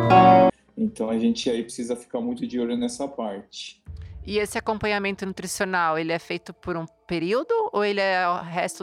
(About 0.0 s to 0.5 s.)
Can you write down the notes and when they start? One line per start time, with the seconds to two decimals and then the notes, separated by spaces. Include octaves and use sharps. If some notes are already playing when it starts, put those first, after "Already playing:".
Already playing: A#2 E4
0.10 F#3 C#4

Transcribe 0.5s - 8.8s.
Então, a gente aí precisa ficar muito de olho nessa parte. E esse acompanhamento nutricional, ele é feito por um período ou ele é o resto